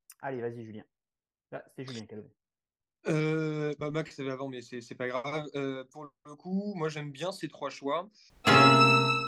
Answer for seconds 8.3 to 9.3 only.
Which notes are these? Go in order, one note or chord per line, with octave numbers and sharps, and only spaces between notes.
C3 A3 A#3 C#4 F4 G#4 E6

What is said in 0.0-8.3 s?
Allez, vas-y, Julien. Là, c'est Julien qui a levé. Euh, bah Max savait avant, mais c'est pas grave. Euh, pour le coup, moi j'aime bien ces trois choix.